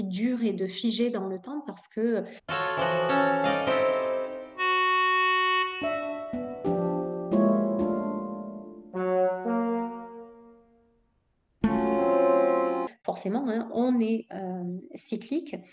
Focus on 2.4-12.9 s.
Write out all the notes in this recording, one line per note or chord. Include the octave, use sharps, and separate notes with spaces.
F4 F#4 A4 C#5
E3 F3 F#4
C#4 A4 C#5
D#4 D5 D#5 F5
C4 D#4 E4 G4 C5 D#5
F#4
D4 E5
B3
F3 D4 G4
G#3 A#3 E4 F4 C#5 D#5
A3 D4 F4
F#3
A#3
F#3 A3 C#4 F4
C4